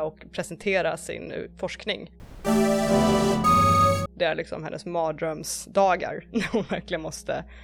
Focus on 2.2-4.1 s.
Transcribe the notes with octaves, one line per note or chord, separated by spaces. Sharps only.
E3 A3 D#4 G4 D5 E5
D2 C#3 F3 B3 B5
E2 G2 C#5 D#6 C#7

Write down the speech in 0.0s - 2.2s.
och presentera sin forskning.